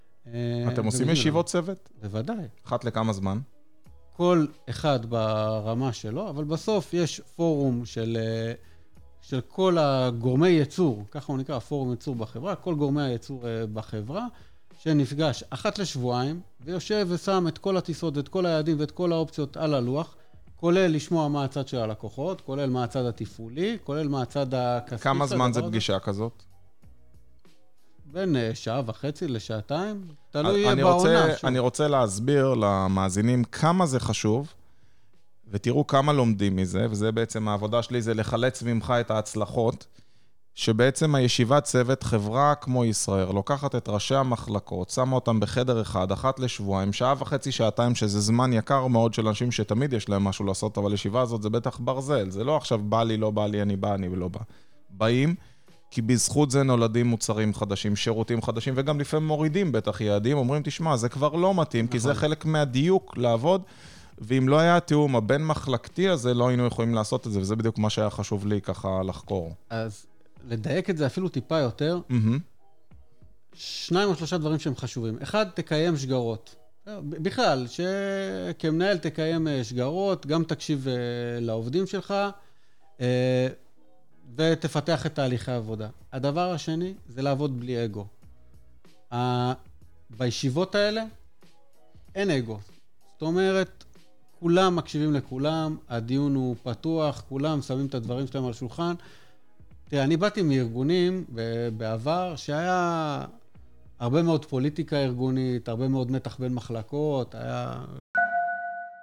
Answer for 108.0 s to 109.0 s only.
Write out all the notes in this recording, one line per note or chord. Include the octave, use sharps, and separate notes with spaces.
F5 F#6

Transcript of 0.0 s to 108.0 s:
אה, אתם עושים ישיבות צוות? בוודאי. אחת לכמה זמן? כל אחד ברמה שלו, אבל בסוף יש פורום של, אה, של כל הגורמי ייצור, ככה הוא נקרא, פורום ייצור בחברה, כל גורמי הייצור אה, בחברה, שנפגש אחת לשבועיים, ויושב ושם את כל הטיסות ואת כל היעדים ואת כל האופציות על הלוח, כולל לשמוע מה הצד של הלקוחות, כולל מה הצד התפעולי, כולל מה הצד הכספי. כמה זמן זה פגישה כזאת? בין אה, שעה וחצי לשעתיים, תלוי אני בעונה. רוצה, אני רוצה להסביר למאזינים כמה זה חשוב, ותראו כמה לומדים מזה, וזה בעצם העבודה שלי, זה לחלץ ממך את ההצלחות. שבעצם הישיבת צוות, חברה כמו ישראל, לוקחת את ראשי המחלקות, שמה אותם בחדר אחד, אחת לשבועיים, שעה וחצי, שעתיים, שזה זמן יקר מאוד של אנשים שתמיד יש להם משהו לעשות, אבל ישיבה הזאת זה בטח ברזל, זה לא עכשיו בא לי, לא בא לי, אני בא, אני לא בא. באים, כי בזכות זה נולדים מוצרים חדשים, שירותים חדשים, וגם לפעמים מורידים בטח יעדים, אומרים, תשמע, זה כבר לא מתאים, כי זה נכון. חלק מהדיוק לעבוד. ואם לא היה התיאום הבין-מחלקתי הזה, לא היינו יכולים לעשות את זה, וזה בדיוק מה שהיה חשוב לי ככה לחקור. אז לדייק את זה אפילו טיפה יותר, מהמם. שניים או שלושה דברים שהם חשובים. אחד, תקיים שגרות. בכלל, שכמנהל תקיים אה, שגרות, גם תקשיב אה, לעובדים שלך, אה, ותפתח את תהליכי העבודה. הדבר השני, זה לעבוד בלי אגו. ה- בישיבות האלה, אין אגו. זאת אומרת, כולם מקשיבים לכולם, הדיון הוא פתוח, כולם שמים את הדברים שלהם על השולחן. תראה, אני באתי מארגונים בעבר שהיה הרבה מאוד פוליטיקה ארגונית, הרבה מאוד מתח בין מחלקות, היה...